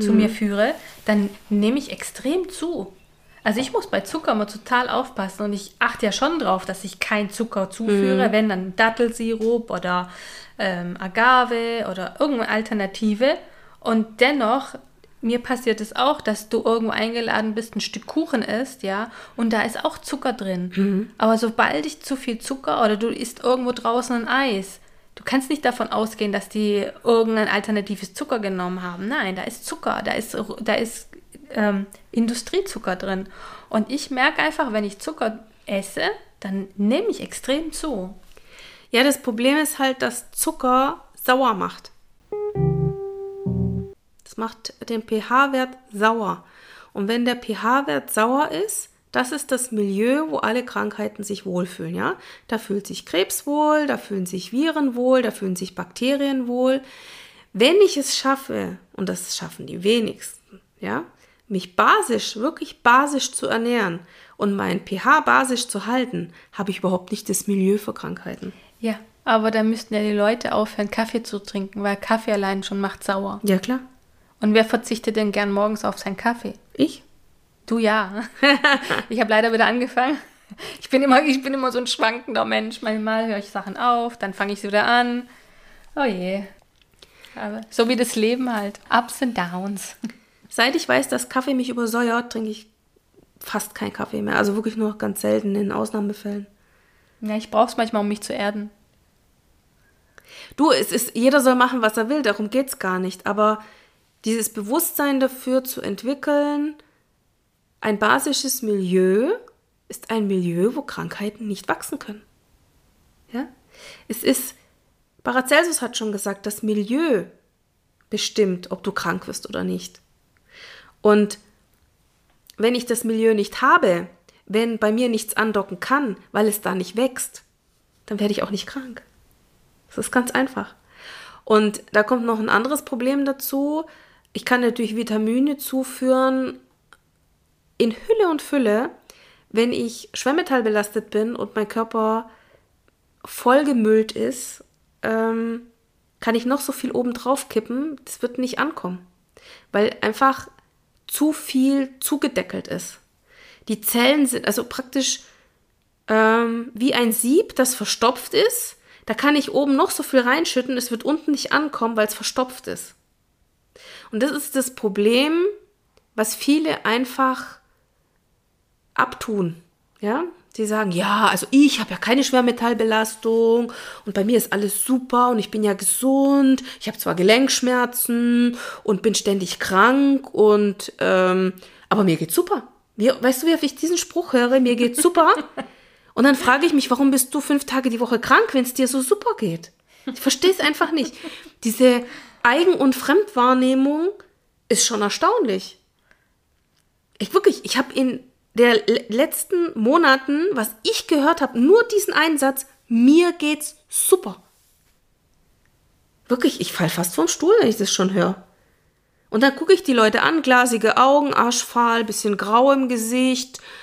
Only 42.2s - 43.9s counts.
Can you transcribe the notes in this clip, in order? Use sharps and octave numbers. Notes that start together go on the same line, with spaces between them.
G#4
C#2 C#3 E3 G4
E2 B2 F#3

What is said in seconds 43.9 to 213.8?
Das macht den pH-Wert sauer. Und wenn der pH-Wert sauer ist, das ist das Milieu, wo alle Krankheiten sich wohlfühlen, ja? Da fühlt sich Krebs wohl, da fühlen sich Viren wohl, da fühlen sich Bakterien wohl. Wenn ich es schaffe, und das schaffen die wenigsten, ja, mich basisch, wirklich basisch zu ernähren und mein pH basisch zu halten, habe ich überhaupt nicht das Milieu für Krankheiten. Ja, aber da müssten ja die Leute aufhören, Kaffee zu trinken, weil Kaffee allein schon macht sauer. Ja, klar. Und wer verzichtet denn gern morgens auf seinen Kaffee? Ich? Du ja. ich habe leider wieder angefangen. Ich bin, immer, ich bin immer so ein schwankender Mensch. Manchmal höre ich Sachen auf, dann fange ich sie wieder an. Oh je. Aber so wie das Leben halt. Ups and Downs. Seit ich weiß, dass Kaffee mich übersäuert, trinke ich fast keinen Kaffee mehr. Also wirklich nur ganz selten in Ausnahmefällen. Ja, ich brauche es manchmal, um mich zu erden. Du, es ist, jeder soll machen, was er will, darum geht es gar nicht. Aber dieses Bewusstsein dafür zu entwickeln, ein basisches Milieu ist ein Milieu, wo Krankheiten nicht wachsen können. Ja? Es ist, Paracelsus hat schon gesagt, das Milieu bestimmt, ob du krank wirst oder nicht. Und wenn ich das Milieu nicht habe, wenn bei mir nichts andocken kann, weil es da nicht wächst, dann werde ich auch nicht krank. Das ist ganz einfach. Und da kommt noch ein anderes Problem dazu. Ich kann natürlich Vitamine zuführen, in Hülle und Fülle, wenn ich schwermetallbelastet bin und mein Körper vollgemüllt ist, ähm, kann ich noch so viel oben drauf kippen, das wird nicht ankommen, weil einfach zu viel zugedeckelt ist. Die Zellen sind also praktisch ähm, wie ein Sieb, das verstopft ist. Da kann ich oben noch so viel reinschütten, es wird unten nicht ankommen, weil es verstopft ist. Und das ist das Problem, was viele einfach abtun. Ja, die sagen, ja, also ich habe ja keine Schwermetallbelastung und bei mir ist alles super und ich bin ja gesund. Ich habe zwar Gelenkschmerzen und bin ständig krank und ähm, aber mir geht's super. Mir, weißt du, wie ich diesen Spruch höre? Mir geht's super. und dann frage ich mich, warum bist du fünf Tage die Woche krank, wenn es dir so super geht? Ich verstehe es einfach nicht. Diese Eigen- und Fremdwahrnehmung ist schon erstaunlich. Ich wirklich, ich habe in der letzten Monaten, was ich gehört habe, nur diesen einen Satz, mir geht's super. Wirklich, ich fall fast vom Stuhl, wenn ich das schon höre. Und dann gucke ich die Leute an, glasige Augen, arschfahl, bisschen grau im Gesicht,